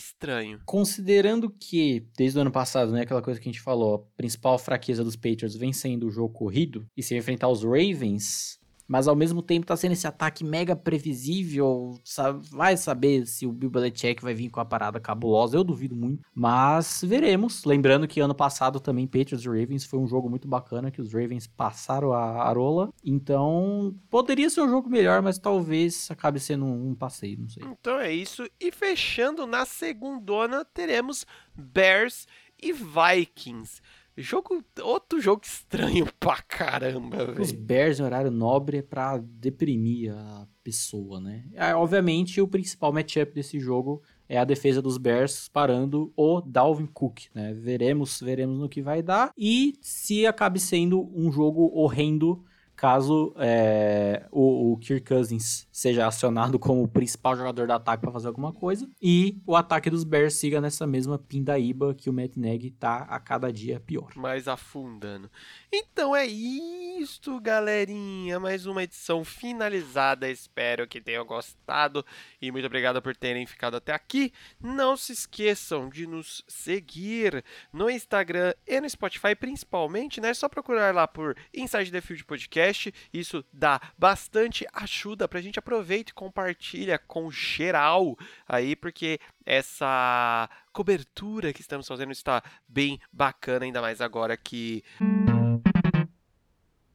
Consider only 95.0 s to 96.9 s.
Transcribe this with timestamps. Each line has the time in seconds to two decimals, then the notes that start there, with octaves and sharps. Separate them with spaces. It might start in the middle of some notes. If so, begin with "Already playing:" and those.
Already playing: G3 A3
95.27 A#2
95.66 F#3 G#3
95.75 F3 G3
95.84 E3 F#3
95.94 D#3 F3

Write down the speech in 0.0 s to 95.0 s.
Estranho. Considerando que, desde o ano passado, né, aquela coisa que a gente falou, a principal fraqueza dos Patriots vem sendo o jogo corrido, e se enfrentar os Ravens, mas ao mesmo tempo tá sendo esse ataque mega previsível, sabe? vai saber se o Bill Belichick vai vir com a parada cabulosa, eu duvido muito, mas veremos, lembrando que ano passado também Patriots e Ravens foi um jogo muito bacana, que os Ravens passaram a Arola, então poderia ser um jogo melhor, mas talvez acabe sendo um, passeio, não sei. Então é isso, e fechando na segundona teremos Bears e Vikings. Jogo, outro jogo estranho pra caramba, velho. Os Bears em horário nobre é pra deprimir a pessoa, né? É, obviamente, o principal matchup desse jogo é a defesa dos Bears parando o Dalvin Cook, né? Veremos, veremos no que vai dar. E se acabe sendo um jogo horrendo caso é, o, o, Kirk Cousins seja acionado como o principal jogador do ataque para fazer alguma coisa e o ataque dos Bears siga nessa mesma pindaíba que o Matt Nagy tá a cada dia pior. Mais afundando. Então é isto, galerinha. Mais uma edição finalizada. Espero que tenham gostado e muito obrigado por terem ficado até aqui. Não se esqueçam de nos seguir no Instagram e no Spotify, principalmente, né? É só procurar lá por Inside the Field Podcast podcast. Isso dá bastante ajuda pra gente. Aproveita e compartilha com geral aí, porque essa cobertura que estamos fazendo está bem bacana, ainda mais agora que